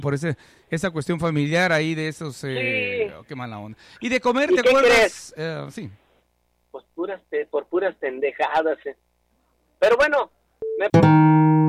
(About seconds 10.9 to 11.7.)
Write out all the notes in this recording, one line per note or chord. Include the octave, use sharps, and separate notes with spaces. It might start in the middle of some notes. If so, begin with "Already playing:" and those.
E3
D#3